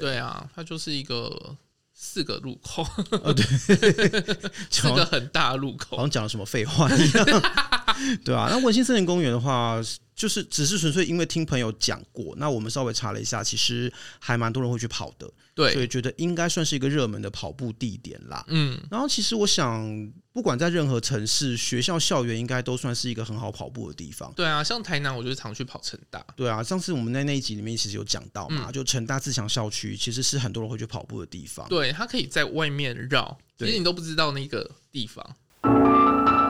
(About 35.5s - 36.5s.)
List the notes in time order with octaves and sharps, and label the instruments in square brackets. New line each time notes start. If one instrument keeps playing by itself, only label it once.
[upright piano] B1 B2 A3 C#4 E6
D6
E6
E6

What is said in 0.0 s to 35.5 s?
对啊，它就是一个四个路口，哦，对，四个很大的路口，好像讲了什么废话一样。对啊，那文心森林公园的话。就是只是纯粹因为听朋友讲过，那我们稍微查了一下，其实还蛮多人会去跑的，对，所以觉得应该算是一个热门的跑步地点啦。嗯，然后其实我想，不管在任何城市，学校校园应该都算是一个很好跑步的地方。对啊，像台南，我就是常去跑成大。对啊，上次我们在那一集里面其实有讲到嘛，嗯、就成大自强校区其实是很多人会去跑步的地方。对，它可以在外面绕，其实你都不知道那个地方，